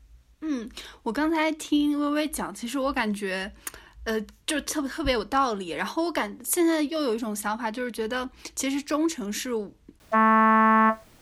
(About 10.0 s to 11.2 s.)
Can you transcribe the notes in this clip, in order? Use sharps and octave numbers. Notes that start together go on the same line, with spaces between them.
A3